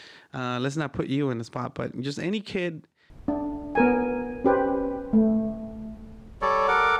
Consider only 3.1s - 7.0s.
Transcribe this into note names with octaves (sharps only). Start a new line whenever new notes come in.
D4
B3 A#4 G#5
C#4 G4 B4 C5
A3
G3 A4 C#5 D5
A4 A#4 F#5 D6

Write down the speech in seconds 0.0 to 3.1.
uh, let's not put you in the spot but just any kid